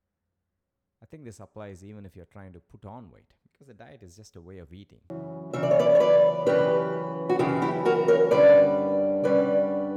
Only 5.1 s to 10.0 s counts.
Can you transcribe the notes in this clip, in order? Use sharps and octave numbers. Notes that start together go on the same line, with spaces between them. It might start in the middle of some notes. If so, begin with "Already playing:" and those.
Already playing: F#2 C#3 E3
F#2 C#3 E3 E5
D5
C#5
B4 D5
C#5
B4 D5
F#2 C#3 E3 G4 B4
F#4
F#2 C#3 E3 E4 G4
E4 G4
F#4 A#4
A#4 C#5
G2 D3 G3 C#4 B4 D5
G2 D3 G3 C#4 B4 D5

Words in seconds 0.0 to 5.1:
I think this applies even if you're trying to put on weight because the diet is just a way of eating.